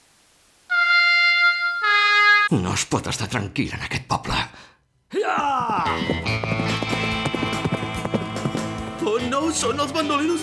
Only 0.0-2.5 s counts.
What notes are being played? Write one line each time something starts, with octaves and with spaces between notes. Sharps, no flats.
F5
G#4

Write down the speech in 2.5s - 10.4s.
No es pot estar tranquil en aquest poble. Ja! Oh, no, són els bandoleros